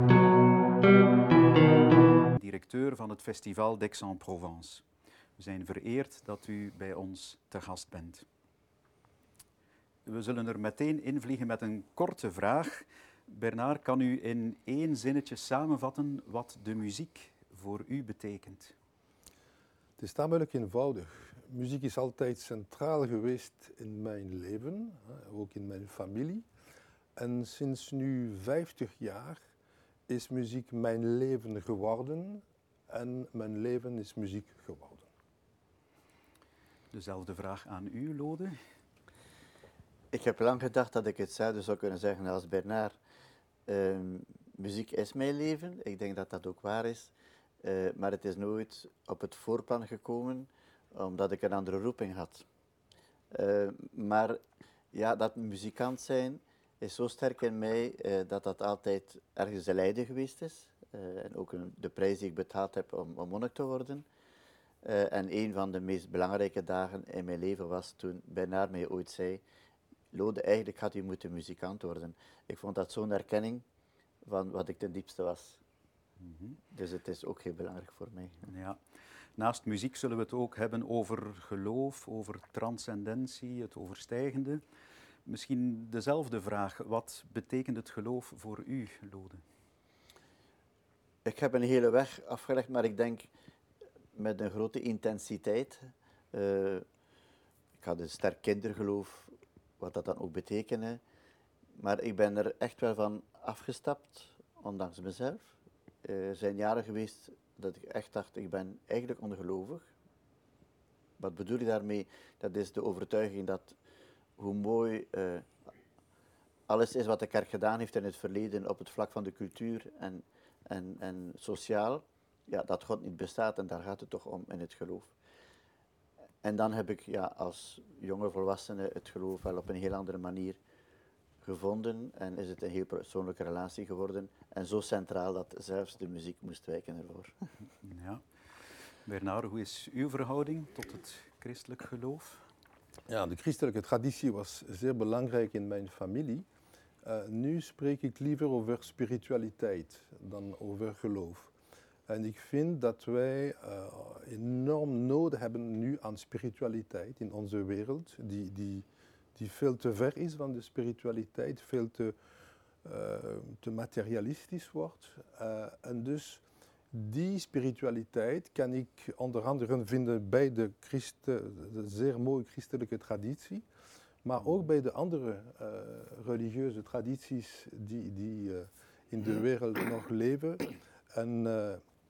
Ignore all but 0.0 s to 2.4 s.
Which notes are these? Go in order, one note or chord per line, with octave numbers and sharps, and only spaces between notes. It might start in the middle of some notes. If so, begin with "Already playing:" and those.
Already playing: B2
F#3
G3
E3
D#3
E3